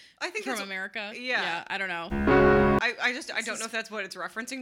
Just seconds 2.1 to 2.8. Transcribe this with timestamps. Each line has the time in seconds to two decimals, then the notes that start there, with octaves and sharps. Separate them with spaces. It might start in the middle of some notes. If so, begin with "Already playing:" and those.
Already playing: C#2
2.27 C#3 G#3 C#4 F#4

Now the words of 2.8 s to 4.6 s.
I, I just I don't know if that's what it's referencing.